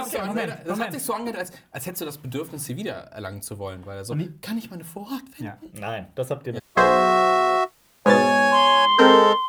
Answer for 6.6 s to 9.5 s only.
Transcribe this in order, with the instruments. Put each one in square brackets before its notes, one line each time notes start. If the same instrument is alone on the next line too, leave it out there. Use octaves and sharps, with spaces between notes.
[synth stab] B1 G#4 C5 [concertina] F#4 E5
[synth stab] G#2 B2 A6 [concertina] C#5 G#5
[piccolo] C6
[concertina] G#3 A4 [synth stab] C4 A#4 G6